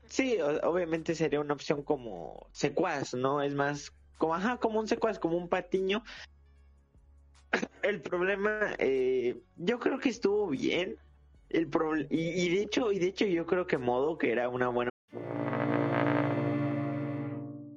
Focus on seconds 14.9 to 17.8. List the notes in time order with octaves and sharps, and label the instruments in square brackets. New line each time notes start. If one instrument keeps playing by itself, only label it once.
[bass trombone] A#1 [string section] A#2 C#3 [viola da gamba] D4